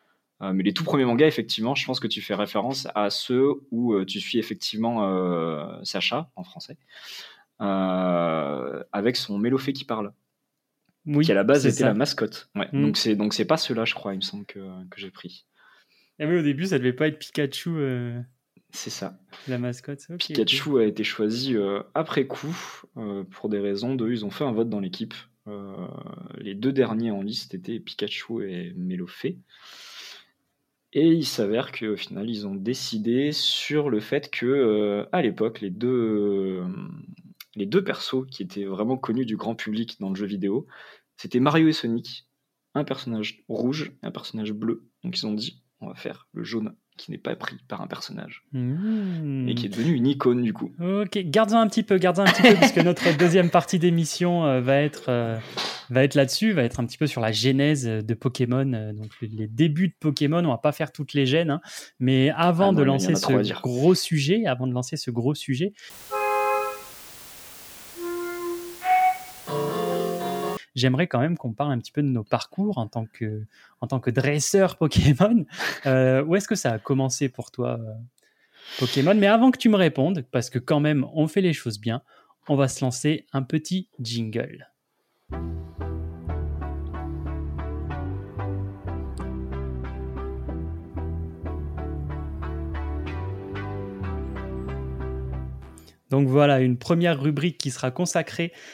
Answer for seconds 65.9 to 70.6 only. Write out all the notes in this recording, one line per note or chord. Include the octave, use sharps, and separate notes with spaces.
G#4 C5 G#5 E6
F4
F#5
F2 D3 A3 E4 B4
F2 G#2 A3 F4
F3 A3 C4 G4
F#2 C#3 F4
F3 F#3 G#3 C#5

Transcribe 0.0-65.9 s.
Euh, mais les tout premiers mangas, effectivement, je pense que tu fais référence à ceux où euh, tu suis effectivement euh, Sacha, en français, avec son Mélofée qui parle, Oui, qui à la base était ça. la mascotte. Ouais, Mm. Donc c'est donc c'est pas ceux-là, je crois, il me semble que, que j'ai pris. Et oui, au début, ça devait pas être Pikachu, euh, C'est ça. la mascotte. Ok, ok. Pikachu a été choisi euh, après coup euh, pour des raisons de. Ils ont fait un vote dans l'équipe. Euh, les deux derniers en liste étaient Pikachu et Mélofée. Et il s'avère qu'au final, ils ont décidé sur le fait que, euh, à l'époque, les deux, euh, les deux persos qui étaient vraiment connus du grand public dans le jeu vidéo, c'était Mario et Sonic, un personnage rouge et un personnage bleu. Donc ils ont dit, on va faire le jaune qui n'est pas pris par un personnage Mmh. et qui est devenu une icône du coup. Ok, garde-en un petit peu, garde-en un petit peu, puisque notre deuxième partie d'émission euh, va être, euh, va être là-dessus, va être un petit peu sur la genèse de Pokémon, euh, donc les, débuts de Pokémon. On va pas faire toutes les gènes, hein, mais avant Ah non, de lancer ce gros sujet, avant de lancer ce gros sujet,